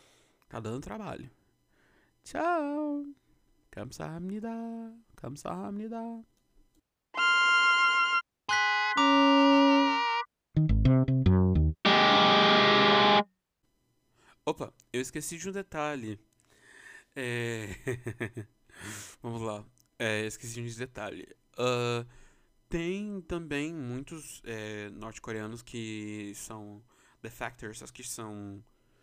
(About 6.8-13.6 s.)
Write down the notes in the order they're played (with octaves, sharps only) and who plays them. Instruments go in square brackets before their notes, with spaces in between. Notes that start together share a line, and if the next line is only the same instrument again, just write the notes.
[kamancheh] C6 F6
[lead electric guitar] G#4 [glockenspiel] C6 F#6 B6
[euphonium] C#4 [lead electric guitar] A#4 [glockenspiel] D6
[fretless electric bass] D#3
G#1
C3
C3
F#2
D#2
[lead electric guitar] G#3 G4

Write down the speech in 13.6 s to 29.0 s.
Opa, eu esqueci de um detalhe. É... Vamos lá. É, esqueci de um detalhe. Uh, tem também muitos é, norte-coreanos que são defectors, as que são